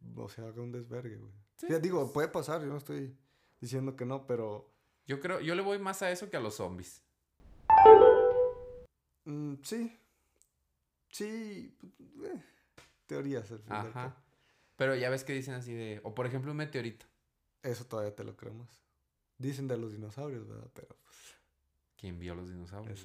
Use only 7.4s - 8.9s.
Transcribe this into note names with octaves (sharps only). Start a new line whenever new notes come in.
A5
G5
A4
G4
B4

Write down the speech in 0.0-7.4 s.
o sea, haga un desvergue, güey. Sí, digo, puede pasar, yo no estoy diciendo que no, pero Yo creo... Yo le voy más a eso que a los zombies.